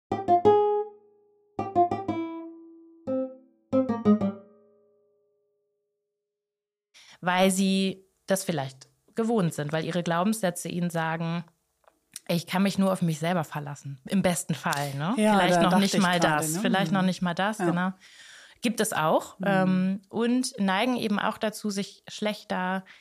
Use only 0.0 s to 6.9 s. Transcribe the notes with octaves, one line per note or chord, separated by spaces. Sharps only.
G4
F4
G#4
G4
F4
G4
E4
C4
C4
A#3
G#3
G3